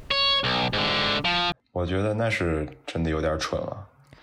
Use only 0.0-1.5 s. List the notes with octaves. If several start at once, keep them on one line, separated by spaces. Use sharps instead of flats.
C#5
B1
G#2 D3
F3